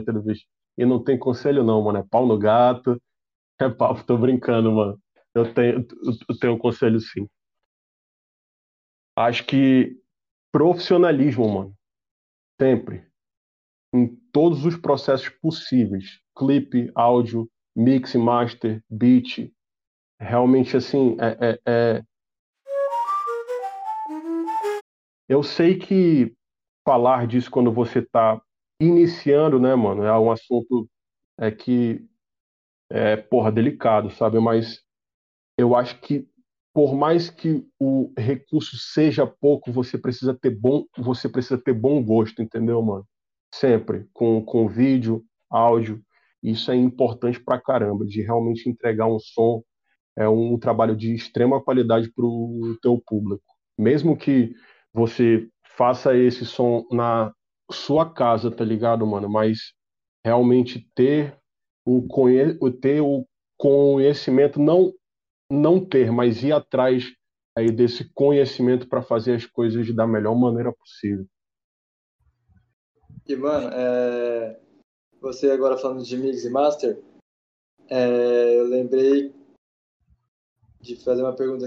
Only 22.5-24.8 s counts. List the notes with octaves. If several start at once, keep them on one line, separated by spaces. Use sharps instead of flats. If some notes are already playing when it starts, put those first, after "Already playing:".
C#5
A#5
D6
A#4
B4
G5
A5
D#4
E4
A5
G#4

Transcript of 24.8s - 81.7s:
eu sei que falar disso quando você está iniciando, né, mano, é um assunto é que é, porra, delicado, sabe? Mas eu acho que por mais que o recurso seja pouco, você precisa ter bom, você precisa ter bom gosto, entendeu, mano? Sempre com, com vídeo, áudio, isso é importante pra caramba, de realmente entregar um som é um trabalho de extrema qualidade para o teu público. Mesmo que você faça esse som na sua casa, tá ligado, mano? Mas realmente ter o, conhe ter o conhecimento, não, não ter, mas ir atrás aí desse conhecimento para fazer as coisas da melhor maneira possível. E, mano, é... você agora falando de mix e master, é... eu lembrei de fazer uma pergunta